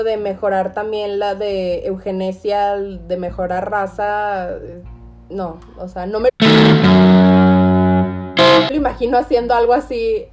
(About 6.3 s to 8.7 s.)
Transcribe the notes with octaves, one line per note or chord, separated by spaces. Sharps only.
D#3 A3
F#2
E4 C5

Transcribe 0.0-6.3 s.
de mejorar también la de eugenesia, de mejorar raza, no, o sea, no me